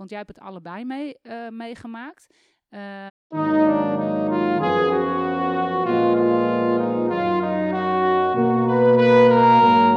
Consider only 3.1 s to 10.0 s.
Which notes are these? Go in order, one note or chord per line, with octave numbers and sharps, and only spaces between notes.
G#2 D#3 F#3 A#3 D#4
D4
D#4
F4
F#2 F3 B3 G#4
F#4
A#2 F3 G#3 B3 F4
F4
D#4
F#2 D#3 F#3 F4
D#4
F#4
B2 A#3 F#4
B4
B4
A#4
G#2 F#3 A#3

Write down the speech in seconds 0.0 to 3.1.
Want jij hebt het allebei mee, eh, meegemaakt.